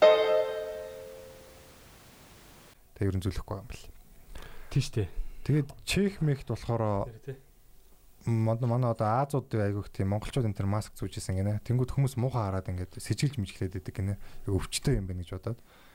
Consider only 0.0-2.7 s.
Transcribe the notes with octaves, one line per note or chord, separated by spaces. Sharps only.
A4 C5 D#5